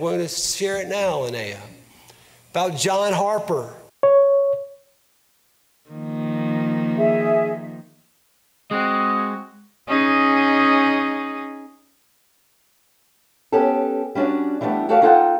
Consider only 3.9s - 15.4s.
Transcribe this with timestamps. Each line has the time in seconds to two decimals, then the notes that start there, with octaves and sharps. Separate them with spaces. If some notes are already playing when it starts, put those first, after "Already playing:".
4.03 C#5
5.90 D#3 F3 A#3
6.97 G#4 E5
8.71 G#3 C4 F#4 D#5
9.88 C#4 D#4 G#4
13.52 B3 C#4 G4 A4
14.15 G3 C#4 D4 F#4 D5
14.61 E3 G3 A3 B3 D4
14.89 A3 F#4 G4 A4 D5 F5
15.02 A#3 D#4 F4 A4 F#5 G5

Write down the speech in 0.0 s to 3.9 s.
going to share it now, Linnea, about John Harper